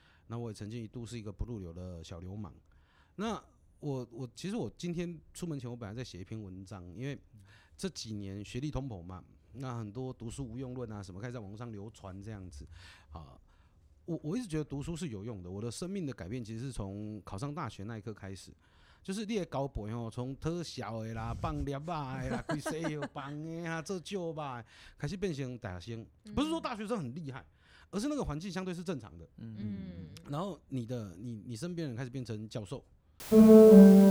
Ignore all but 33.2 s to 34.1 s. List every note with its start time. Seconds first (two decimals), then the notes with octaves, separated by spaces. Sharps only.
33.32 A3
33.67 G3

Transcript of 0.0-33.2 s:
那我也曾经一度是一个不入流的小流氓。那我我其实我今天出门前，我本来在写一篇文章，因为这几年学历通膨嘛，那很多读书无用论啊什么开始在网络上流传这样子啊。我我一直觉得读书是有用的，我的生命的改变其实是从考上大学那一刻开始。就是你的高背吼，从特小的啦、放猎啊的啦、开西药放的啊、做酒吧，开始变成大学生。不是说大学生很厉害，而是那个环境相对是正常的。嗯嗯。然后你的你你身边人开始变成教授，